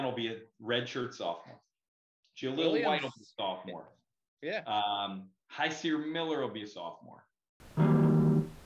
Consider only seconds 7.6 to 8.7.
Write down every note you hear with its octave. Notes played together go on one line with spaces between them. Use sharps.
D#3 E3 F#3 G3 A#3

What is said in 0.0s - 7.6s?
will be a red shirt sophomore. Williams. White will be a sophomore. Yeah. Um, Hysier Miller will be a sophomore.